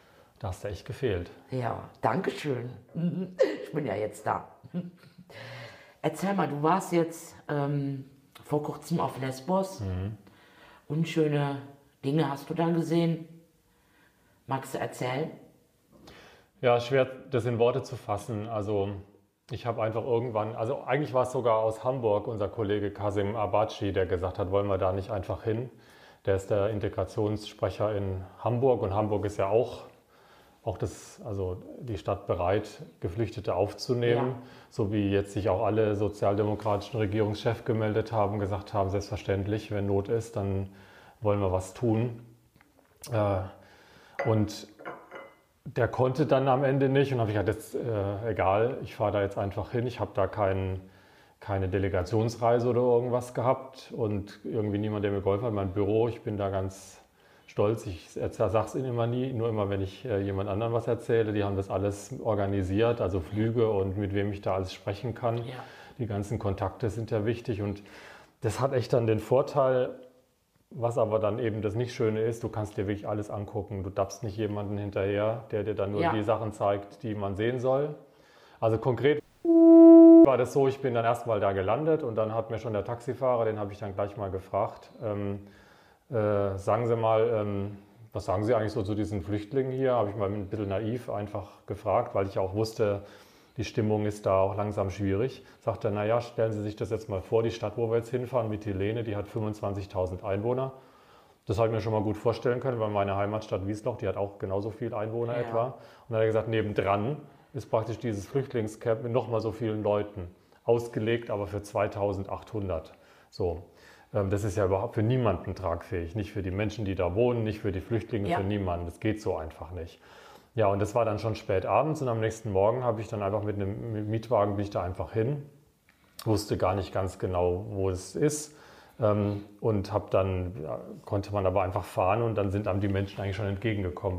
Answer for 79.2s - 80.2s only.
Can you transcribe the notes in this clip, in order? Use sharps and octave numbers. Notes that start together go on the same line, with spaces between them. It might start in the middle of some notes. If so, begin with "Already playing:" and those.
E4